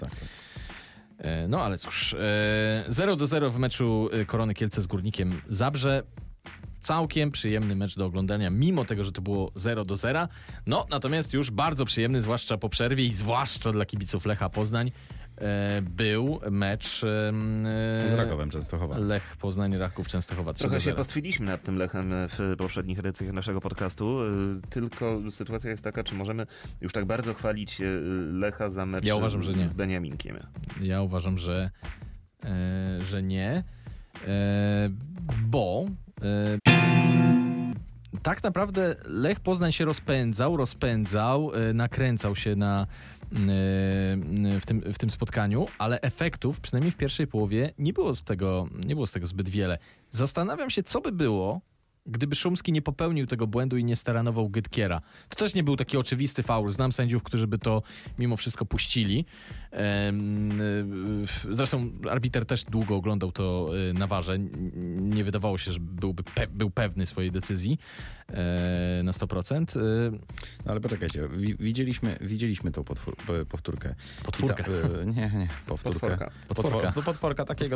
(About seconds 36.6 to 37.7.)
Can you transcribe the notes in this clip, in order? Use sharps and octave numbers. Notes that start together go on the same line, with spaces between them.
B2 E3 F3 B3 F4